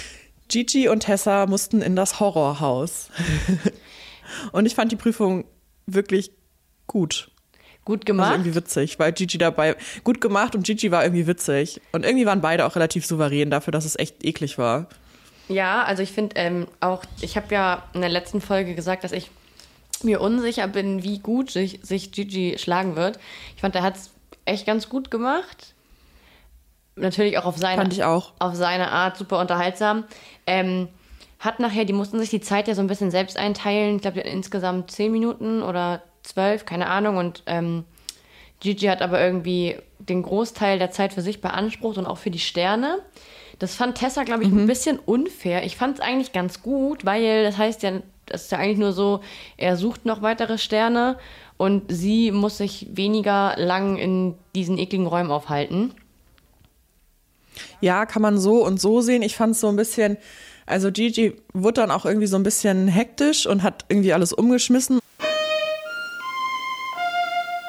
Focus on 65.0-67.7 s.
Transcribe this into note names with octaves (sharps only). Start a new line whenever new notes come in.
D#5
F6
C6
F5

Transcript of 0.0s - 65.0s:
Gigi und Tessa mussten in das Horrorhaus. und ich fand die Prüfung wirklich gut. Gut gemacht. Also irgendwie witzig, weil Gigi dabei gut gemacht und Gigi war irgendwie witzig. Und irgendwie waren beide auch relativ souverän dafür, dass es echt eklig war. Ja, also ich finde ähm, auch, ich habe ja in der letzten Folge gesagt, dass ich mir unsicher bin, wie gut sich, sich Gigi schlagen wird. Ich fand, er hat es echt ganz gut gemacht natürlich auch auf seine, auch. auf seine Art super unterhaltsam. Ähm, hat nachher, die mussten sich die Zeit ja so ein bisschen selbst einteilen. Ich glaube, insgesamt zehn Minuten oder zwölf, keine Ahnung. Und ähm, Gigi hat aber irgendwie den Großteil der Zeit für sich beansprucht und auch für die Sterne. Das fand Tessa, glaube ich, mhm. ein bisschen unfair. Ich fand es eigentlich ganz gut, weil das heißt ja, das ist ja eigentlich nur so, er sucht noch weitere Sterne und sie muss sich weniger lang in diesen ekligen Räumen aufhalten. Ja, kann man so und so sehen. Ich fand es so ein bisschen, also Gigi wurde dann auch irgendwie so ein bisschen hektisch und hat irgendwie alles umgeschmissen